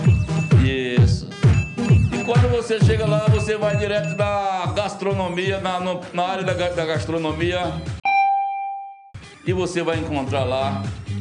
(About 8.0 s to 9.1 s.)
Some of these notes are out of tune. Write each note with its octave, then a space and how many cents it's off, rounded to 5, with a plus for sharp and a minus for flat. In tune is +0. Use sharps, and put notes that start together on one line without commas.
G5 +15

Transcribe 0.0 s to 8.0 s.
Isso. E quando você chega lá, você vai direto da gastronomia, na, no, na área da, da gastronomia,